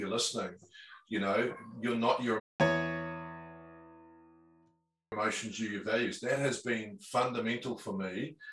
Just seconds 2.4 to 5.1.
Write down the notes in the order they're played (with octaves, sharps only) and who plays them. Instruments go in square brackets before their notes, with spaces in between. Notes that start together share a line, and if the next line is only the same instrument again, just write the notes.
[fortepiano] E2 C#5